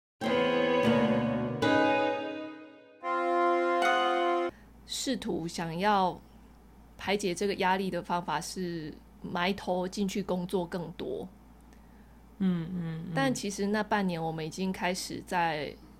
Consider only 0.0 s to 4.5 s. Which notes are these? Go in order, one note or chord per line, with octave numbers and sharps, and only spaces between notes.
E2 B3 C4 C#5 G5
D2 B2 A#3
C#4 D#4 G#4 B4
C4 F4
F#5 D#6